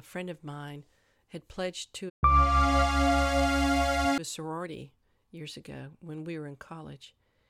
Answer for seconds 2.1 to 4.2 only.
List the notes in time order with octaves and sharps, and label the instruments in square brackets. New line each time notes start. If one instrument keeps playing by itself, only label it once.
[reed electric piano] C#2 D6 [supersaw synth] C#4 F5